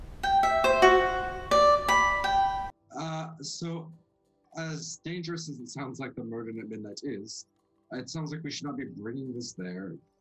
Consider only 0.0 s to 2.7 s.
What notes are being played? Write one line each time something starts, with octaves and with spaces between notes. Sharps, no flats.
G5
E5
C5
F#4
D5
B5
G5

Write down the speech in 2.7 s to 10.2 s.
Uh, so, as dangerous as it sounds like the murder at midnight is, it sounds like we should not be bringing this there.